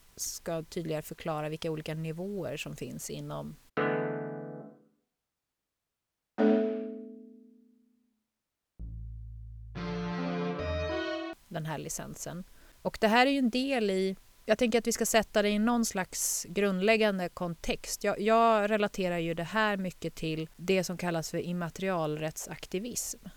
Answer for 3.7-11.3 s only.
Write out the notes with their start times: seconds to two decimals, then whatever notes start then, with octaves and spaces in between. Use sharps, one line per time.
3.77 D3 E3 G#3 A3 B3
6.38 A3 B3 D4 A4 C#5 E5
8.80 A1
9.76 D3 F3
10.18 C4
10.59 E2 D#5
10.89 E4 F#4